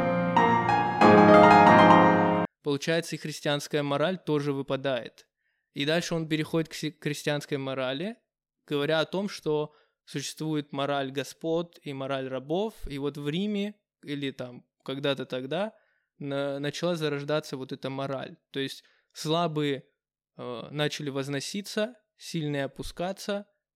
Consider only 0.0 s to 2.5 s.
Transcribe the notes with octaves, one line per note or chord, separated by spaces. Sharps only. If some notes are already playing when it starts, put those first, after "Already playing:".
Already playing: A#2 F3 C4
A#2 A#3 A#5
G#5
G#2 F3 G#3 G#5
G#5
D#5
F5
A#5
G#5
G#2 F3 C4 A#5
C6
A#5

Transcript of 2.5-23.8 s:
получается и христианская мораль тоже выпадает. И дальше он переходит к христианской морали, говоря о том, что существует мораль господ и мораль рабов, и вот в Риме или там когда-то тогда на, начала зарождаться вот эта мораль. То есть слабые э, начали возноситься, сильные опускаться,